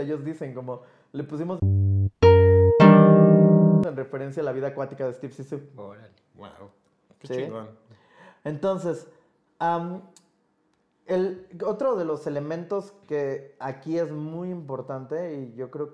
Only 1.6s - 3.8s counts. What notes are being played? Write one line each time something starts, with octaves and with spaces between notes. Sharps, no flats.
G2
F#2 A#4
D#3 E3 G3 D4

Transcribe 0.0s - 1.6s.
ellos dicen como, le pusimos